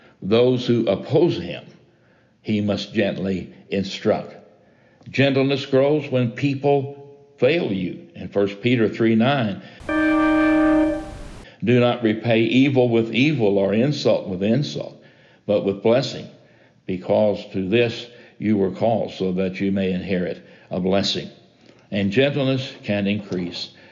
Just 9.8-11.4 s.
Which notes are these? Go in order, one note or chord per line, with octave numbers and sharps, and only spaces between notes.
D#4 D5 G5